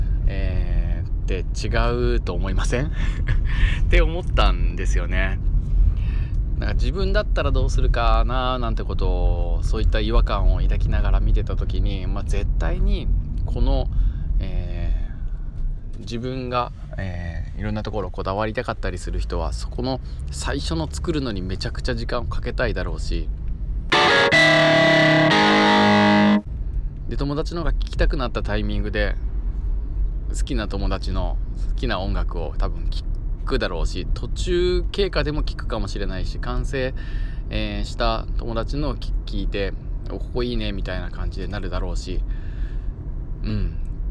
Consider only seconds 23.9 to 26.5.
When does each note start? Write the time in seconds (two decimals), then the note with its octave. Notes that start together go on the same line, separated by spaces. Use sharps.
23.93 F4 G#4 A#4 D5 F#5 A5
24.08 G#4 A#4 C#5
24.33 D#3 E5
25.31 G#3 D#4 A#4